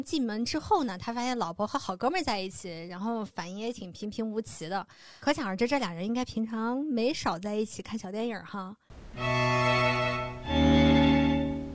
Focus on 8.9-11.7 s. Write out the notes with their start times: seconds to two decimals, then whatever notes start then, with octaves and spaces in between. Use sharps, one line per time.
9.18 B2 D#5 E5 A5 C#6
10.45 D#2 C#4 A5